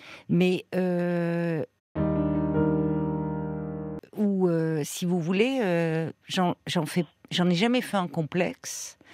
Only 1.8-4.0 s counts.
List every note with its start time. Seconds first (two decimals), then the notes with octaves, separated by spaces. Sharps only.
1.95 D#2 D#3 G3 D#4
2.16 D4
2.35 D#4
2.54 D#2 D#3 G3 A#4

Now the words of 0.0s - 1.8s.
mais euh,